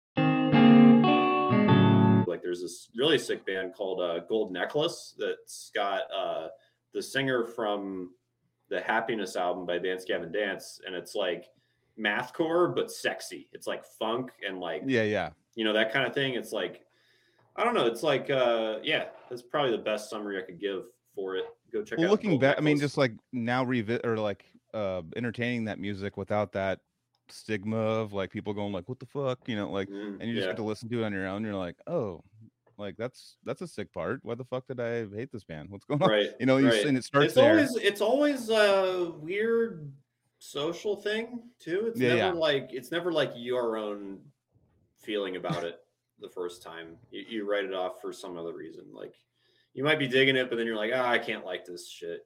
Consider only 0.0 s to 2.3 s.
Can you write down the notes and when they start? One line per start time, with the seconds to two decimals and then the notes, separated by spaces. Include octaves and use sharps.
0.17 D#3 C4
0.52 D3 A#3 C4 G#4
1.04 D4 F#4
1.50 B2 G#3
1.68 A2 C#3 F#3 A4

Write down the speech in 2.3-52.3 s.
Like there's this really sick band called uh, Gold Necklace that's got uh, the singer from the Happiness album by Dance Gavin Dance, and it's like mathcore but sexy. It's like funk and like Yeah, yeah. you know that kind of thing. It's like I don't know. It's like uh yeah, that's probably the best summary I could give for it. Go check well out. looking Gold back i mean just like now revisit or like uh entertaining that music without that stigma of like people going like what the fuck? You know like Mm, and you just yeah. get to listen to it on your own you're like oh like that's that's a sick part. Why the fuck did i hate this band? What's going on? Right you know you right. and it starts it's there. always it's always a weird social thing too. It's Yeah, never yeah. like it's never like your own feeling about it the first time. You, you write it off for some other reason like you might be digging it but then you're like ah i can't like this shit